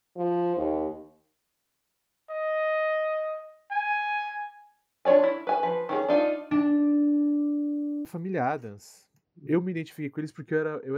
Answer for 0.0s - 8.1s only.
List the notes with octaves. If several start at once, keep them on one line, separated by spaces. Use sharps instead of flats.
F3
D#2
D#5
G#5
D4 F4 C#5 D5 G#5
E4
B4 G#5
F3 B4
D#3 C#4 G#4
D4 D#4 F4
D4